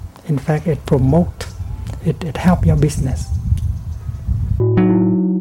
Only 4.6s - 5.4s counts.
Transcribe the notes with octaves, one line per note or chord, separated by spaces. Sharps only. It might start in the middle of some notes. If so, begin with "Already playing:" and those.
Already playing: A2 E4 F#4
F#3 D#4
E4